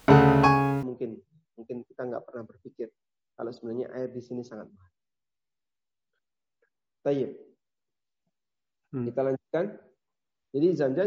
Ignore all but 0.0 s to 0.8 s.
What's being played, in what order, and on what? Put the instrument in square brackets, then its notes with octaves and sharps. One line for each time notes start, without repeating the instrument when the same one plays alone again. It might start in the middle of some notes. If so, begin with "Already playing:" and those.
[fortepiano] D2 A3 F#5 [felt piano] C#3
[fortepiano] G#5 C#6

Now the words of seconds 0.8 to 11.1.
mungkin mungkin kita nggak pernah berpikir kalau sebenarnya air di sini sangat mahal. Tayyip. Hmm. Kita lanjutkan. Jadi zam-zam